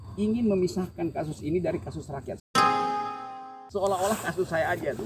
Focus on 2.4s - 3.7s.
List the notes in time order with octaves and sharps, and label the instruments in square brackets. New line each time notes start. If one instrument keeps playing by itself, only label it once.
[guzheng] C4 G#4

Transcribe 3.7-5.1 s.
Seolah-olah kasus saya aja tuh.